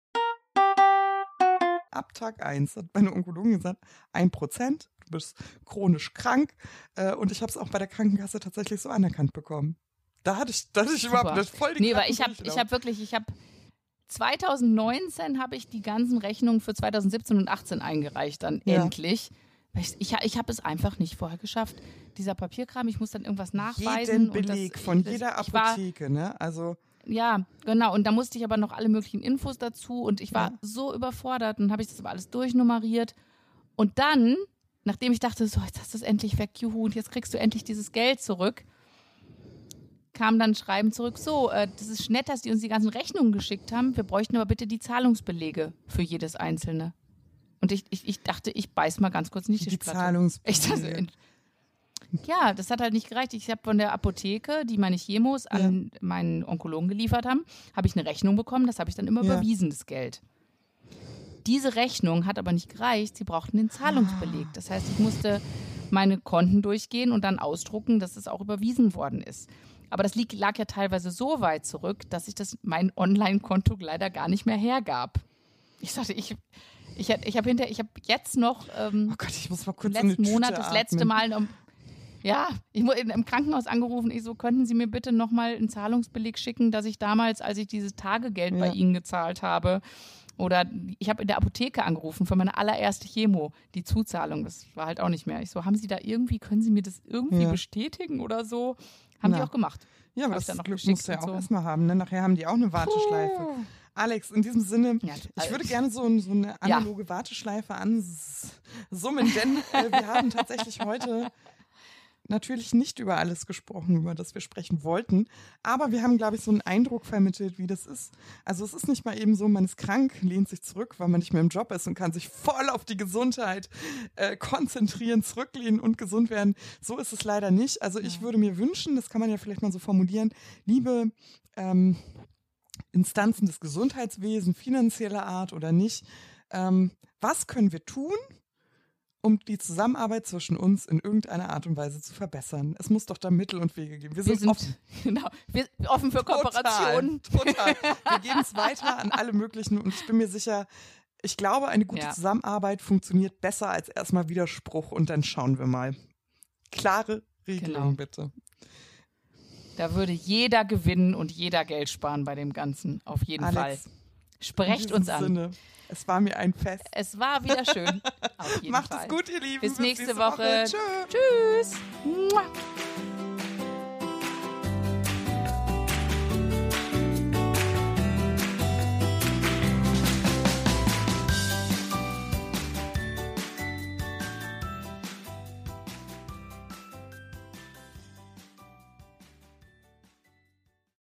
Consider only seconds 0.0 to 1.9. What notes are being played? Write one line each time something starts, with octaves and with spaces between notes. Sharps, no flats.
A#4
G4
G4
F#4
F4